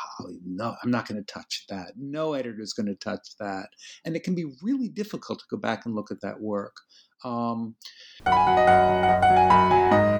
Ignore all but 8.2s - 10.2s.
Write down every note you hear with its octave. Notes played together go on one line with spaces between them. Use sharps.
F#2 F#5
B5
G#5
F#3 F#5
D#5
F#2 F#5
F#3
F#5
F#2 D#5
F#5
F#3
G#5
F#2 B5
F#3 G#5
G#2 D#5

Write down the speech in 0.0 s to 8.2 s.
oh, no, I'm not going to touch that. No editor is going to touch that. And it can be really difficult to go back and look at that work. Um,